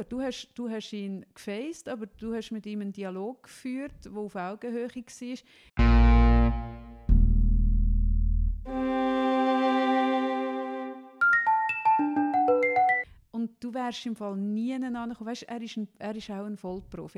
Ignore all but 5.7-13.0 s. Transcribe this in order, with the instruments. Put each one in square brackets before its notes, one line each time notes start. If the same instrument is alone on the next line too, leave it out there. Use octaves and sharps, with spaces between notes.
[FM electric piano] A1 [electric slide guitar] A#2
[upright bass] D#1 G#3
[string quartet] C4 G4
[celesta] F6
A#6
A5
E7
A5
D4
D4
F#5
B4
C7
F#5
B6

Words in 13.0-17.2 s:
Und du wärst im Fall nie angekommen. Weißt, er, ist ein, er ist auch ein Vollprofi.